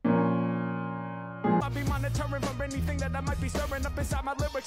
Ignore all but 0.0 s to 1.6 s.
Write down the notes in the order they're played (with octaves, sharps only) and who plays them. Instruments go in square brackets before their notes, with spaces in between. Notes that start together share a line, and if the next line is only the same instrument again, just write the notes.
[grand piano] A#2 F3 A#3 C#4
A#2 F3 G#3 G#4